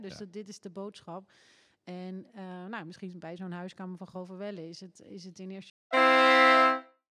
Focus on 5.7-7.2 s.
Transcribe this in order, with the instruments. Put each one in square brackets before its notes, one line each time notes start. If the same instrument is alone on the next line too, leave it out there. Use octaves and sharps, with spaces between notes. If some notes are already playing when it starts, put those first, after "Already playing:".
[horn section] C4 E4 C5 E5 F5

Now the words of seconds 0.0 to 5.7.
Dus Ja. dat- dit is de boodschap. En eh, nou, misschien bij zo'n huiskamer van Grovenwelle is het, is het in eerste